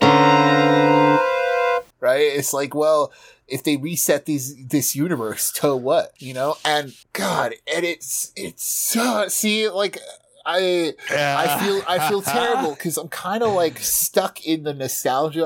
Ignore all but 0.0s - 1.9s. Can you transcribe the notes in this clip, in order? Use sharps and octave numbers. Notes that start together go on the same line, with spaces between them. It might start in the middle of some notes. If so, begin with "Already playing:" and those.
D3 C#4 B4 C5 F5 A#5